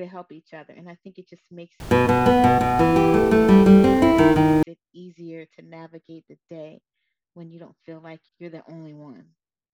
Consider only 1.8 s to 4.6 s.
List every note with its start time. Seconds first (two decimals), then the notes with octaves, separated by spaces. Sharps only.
1.91 B2
2.09 B2
2.26 B3
2.44 B2
2.61 B2
2.79 E3
2.96 G4
3.14 A3
3.31 A3
3.49 G3
3.66 G3
3.84 C4
4.02 E4
4.18 D#3
4.36 D#3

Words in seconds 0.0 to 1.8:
to help each other. And i think it just makes